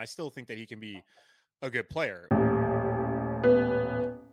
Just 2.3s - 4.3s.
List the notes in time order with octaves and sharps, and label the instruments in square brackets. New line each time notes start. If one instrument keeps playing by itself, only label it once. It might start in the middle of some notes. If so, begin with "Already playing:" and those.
[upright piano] D#1 A1
[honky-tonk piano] B3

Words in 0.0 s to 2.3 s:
I still think that he can be a good player.